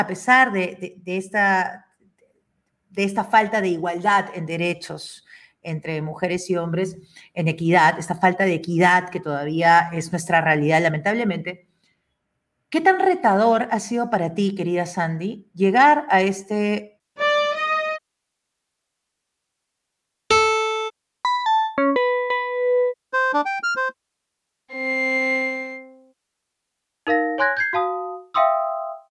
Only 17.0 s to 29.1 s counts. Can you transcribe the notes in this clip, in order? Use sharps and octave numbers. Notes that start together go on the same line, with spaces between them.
D5
D#5
A4
B5
A5
C#4
B4
B4
C5
D4
G5
F6
C5
C4 C7
D#4 A#4 F5 A#6
C#5 G#5 C6 F#6 G#6 A#6
G6 G#6 C7
F#4 F5 A5 D#6
E5 F5 G5 C6 D#6 E6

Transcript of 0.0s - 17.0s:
a pesar de, esta, de esta falta de igualdad en derechos entre mujeres y hombres, en equidad, esta falta de equidad que todavía es nuestra realidad, lamentablemente, ¿Qué tan retador ha sido para ti, querida Sandy, llegar a este